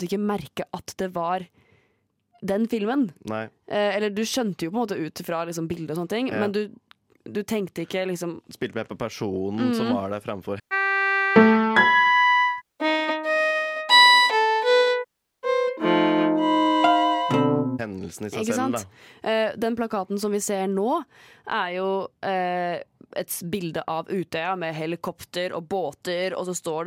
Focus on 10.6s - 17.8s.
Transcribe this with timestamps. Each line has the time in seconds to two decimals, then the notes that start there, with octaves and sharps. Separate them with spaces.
10.72 G4
11.36 A3
11.76 B5 G#6
12.81 D#4
13.25 D#5
13.89 B5
14.31 A4
14.64 B4
15.44 B4 C5
15.80 F3 A3 D#4
16.39 C5 B5
16.84 F5
17.31 B2 D3 C4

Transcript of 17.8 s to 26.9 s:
hendelsen i seg Ikke selv. Eh, den plakaten som vi ser nå, er jo eh, et bilde av Utøya med helikopter og båter, og så står